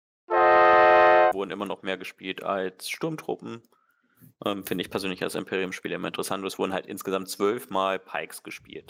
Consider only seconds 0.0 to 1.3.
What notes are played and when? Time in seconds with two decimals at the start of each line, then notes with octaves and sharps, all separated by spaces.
0.30 F4 A4 C5 D#5 F#5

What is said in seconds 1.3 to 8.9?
wurden immer noch mehr gespielt als Sturmtruppen. Ähm, Finde ich persönlich als Imperium-Spieler immer interessant. Es wurden halt insgesamt zwölfmal Pikes gespielt.